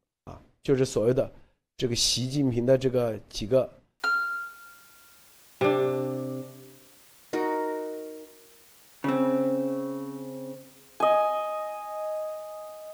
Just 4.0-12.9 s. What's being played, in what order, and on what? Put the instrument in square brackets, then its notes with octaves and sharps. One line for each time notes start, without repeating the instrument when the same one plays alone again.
[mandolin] F6
[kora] C3 D4
[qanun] D#4 F#4 A#4
[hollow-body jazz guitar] C#3 C4
[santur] D#5 G#5